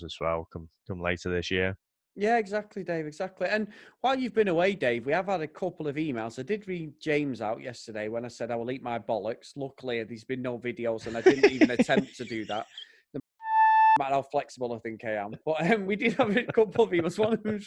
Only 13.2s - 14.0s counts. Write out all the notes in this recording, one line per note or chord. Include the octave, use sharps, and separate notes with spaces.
A5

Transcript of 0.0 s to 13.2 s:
as well. Come come later this year. Yeah, exactly, Dave. Exactly. And while you've been away, Dave, we have had a couple of emails. I did read James out yesterday when I said I will eat my bollocks. Luckily, there's been no videos, and I didn't even attempt to do that no